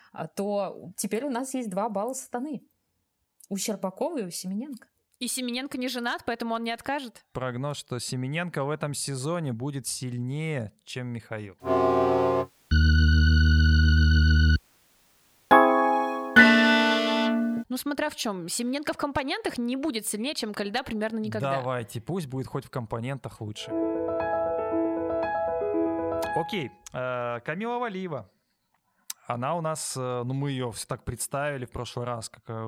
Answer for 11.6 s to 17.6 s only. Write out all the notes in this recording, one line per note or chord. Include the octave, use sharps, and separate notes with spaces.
F#2 C3
D#2 F#6
C4 E4 G#4 G#5 C#6 G#6
A3 A#3 D4 F#6 A6 B6